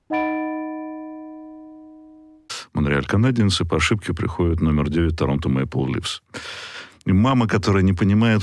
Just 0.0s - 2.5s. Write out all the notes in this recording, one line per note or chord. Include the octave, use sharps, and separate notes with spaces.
D#4 D#5 F#5 B5 A6 D7